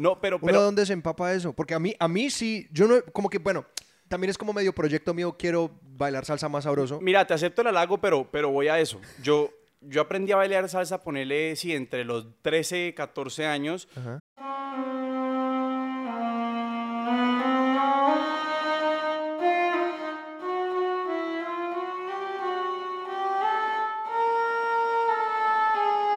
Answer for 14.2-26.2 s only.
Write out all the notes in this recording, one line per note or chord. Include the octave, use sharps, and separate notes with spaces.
C#4
C4
A#3
B3
C4
C#4
D#4
F4
D#4
F#4
F#4
E4
F4
F#4
G4
F#4
G4
A4
A#4
A4
G#4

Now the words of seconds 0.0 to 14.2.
No, pero... ¿Uno pero de dónde se empapa eso? Porque a mí, a mí sí, yo no, como que, bueno, también es como medio proyecto mío, quiero bailar salsa más sabroso. Mira, te acepto el halago, pero, pero voy a eso. Yo, yo aprendí a bailar salsa, ponerle, sí, entre los 13, 14 años, Ajá.